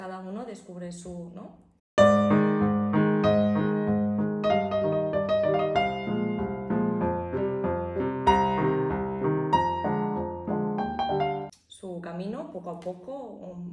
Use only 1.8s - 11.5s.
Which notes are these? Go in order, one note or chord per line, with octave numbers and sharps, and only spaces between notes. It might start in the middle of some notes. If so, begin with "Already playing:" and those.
G#2 D5
D#3 G#3
G#2
D#3 G#3
G#2 D#5
D#3 G#3
G#2
D#3 G#3
D#5
G2 F5
D#5
D#3 G3
D#5
G2 D5
D#5
D#3 G3 D5
F5
D#5
C2 F5
A#2 F3 G#3
C2
A#2 F3 G#3
F2
C3 G3
F2
C3 G3
C2 A#5
C3 D#3
C2
C3 D#3
F2 A#5
D3 F3 G#3
F2
D3 F3 G#3
D#2 G5
G5
D3 G3
F5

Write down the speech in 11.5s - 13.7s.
su camino poco a poco, o